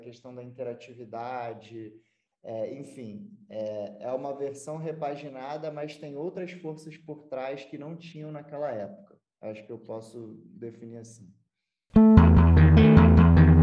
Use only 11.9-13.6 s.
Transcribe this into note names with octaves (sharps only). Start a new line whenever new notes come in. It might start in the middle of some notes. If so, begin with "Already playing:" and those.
A3
E2
E2
D#3
A3
E2
E2
D#3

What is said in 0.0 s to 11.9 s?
questão da interatividade, é, enfim, é, é uma versão repaginada, mas tem outras forças por trás que não tinham naquela época. Acho que eu posso definir assim.